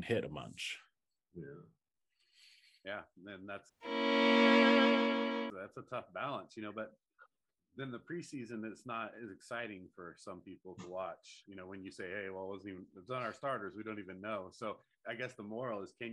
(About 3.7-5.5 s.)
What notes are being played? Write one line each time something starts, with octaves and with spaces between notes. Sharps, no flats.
A#3 C#4 E4 A#4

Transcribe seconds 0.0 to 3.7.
hit a bunch. Yeah yeah, and that's